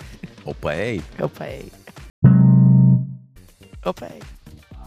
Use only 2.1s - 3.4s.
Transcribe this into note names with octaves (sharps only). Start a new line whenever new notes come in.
C3 F#3 G#3